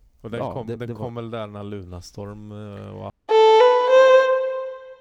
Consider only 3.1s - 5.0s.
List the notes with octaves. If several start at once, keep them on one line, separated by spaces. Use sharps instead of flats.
A4
B4
C5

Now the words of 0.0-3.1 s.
Och den Ja, kom, det- den det kom var- väl där när Lunarstorm eh, och